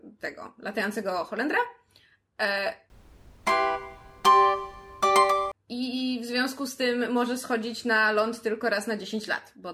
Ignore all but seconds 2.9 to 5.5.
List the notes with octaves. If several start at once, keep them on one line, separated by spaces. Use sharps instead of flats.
E4 G4 B4 C6
G4 D5 C6
G4 D5 D6
C6
D6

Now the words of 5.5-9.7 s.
I w związku z tym może schodzić na ląd tylko raz na 10 lat, bo